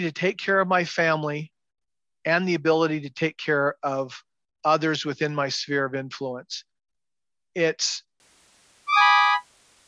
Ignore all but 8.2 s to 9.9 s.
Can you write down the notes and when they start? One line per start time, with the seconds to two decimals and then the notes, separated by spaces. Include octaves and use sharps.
8.88 D6
8.92 D#6
8.97 G#5
9.01 B5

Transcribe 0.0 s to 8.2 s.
to take care of my family and the ability to take care of others within my sphere of influence. It's